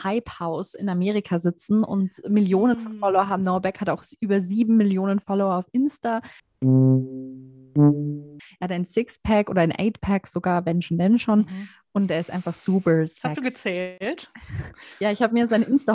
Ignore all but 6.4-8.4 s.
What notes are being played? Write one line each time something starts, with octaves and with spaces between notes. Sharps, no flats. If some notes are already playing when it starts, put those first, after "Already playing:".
C3
D3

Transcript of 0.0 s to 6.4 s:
Hype-Haus in Amerika sitzen und Millionen von Mm. Follower haben. Noah Beck hat auch über sieben Millionen Follower auf Insta.